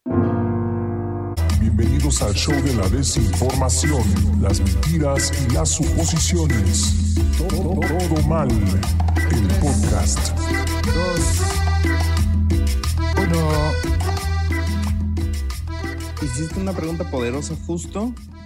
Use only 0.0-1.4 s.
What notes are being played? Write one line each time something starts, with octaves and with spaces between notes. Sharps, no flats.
C3
G1 G2 A#2 F3 A#3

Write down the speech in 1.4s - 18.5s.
bienvenidos al show de la desinformación, las mentiras y las suposiciones. Todo, todo mal, el podcast. Uno. Hiciste una pregunta poderosa justo